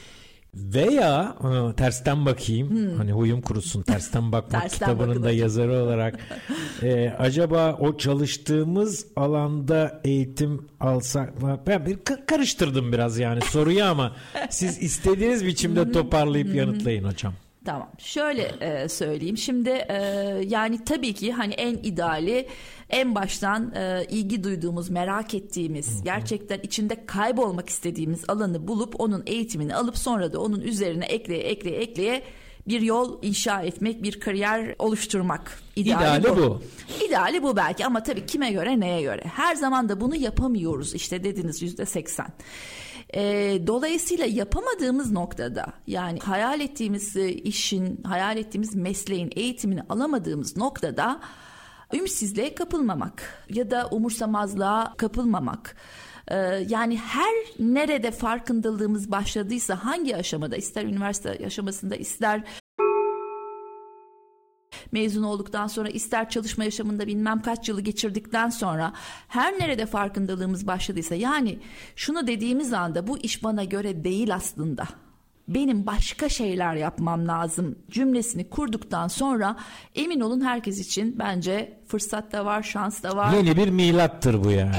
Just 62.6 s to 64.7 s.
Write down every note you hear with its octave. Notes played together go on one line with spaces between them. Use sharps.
F#4 G#4 A5 E6 D#7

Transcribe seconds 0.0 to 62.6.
Veya e, tersten bakayım hmm. hani huyum kurusun tersten bakmak tersten kitabının da yazarı olarak e, acaba o çalıştığımız alanda eğitim alsak mı? Ben bir karıştırdım biraz yani soruyu ama siz istediğiniz biçimde toparlayıp yanıtlayın hocam. Tamam. Şöyle e, söyleyeyim. Şimdi e, yani tabii ki hani en ideali en baştan e, ilgi duyduğumuz, merak ettiğimiz, gerçekten içinde kaybolmak istediğimiz alanı bulup onun eğitimini alıp sonra da onun üzerine ekleye ekleye ekleye bir yol inşa etmek, bir kariyer oluşturmak. İdeali, İdeali bu. bu. İdeali bu belki ama tabii kime göre neye göre. Her zaman da bunu yapamıyoruz işte dediniz yüzde seksen. E, dolayısıyla yapamadığımız noktada yani hayal ettiğimiz e, işin, hayal ettiğimiz mesleğin eğitimini alamadığımız noktada ümitsizliğe kapılmamak ya da umursamazlığa kapılmamak. Ee, yani her nerede farkındalığımız başladıysa hangi aşamada ister üniversite aşamasında ister